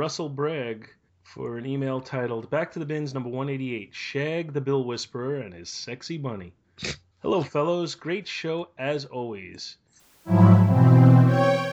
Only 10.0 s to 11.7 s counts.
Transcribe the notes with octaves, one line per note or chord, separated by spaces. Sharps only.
G#2 F3 F#3 E4
B2 E3 C4
C#5 G5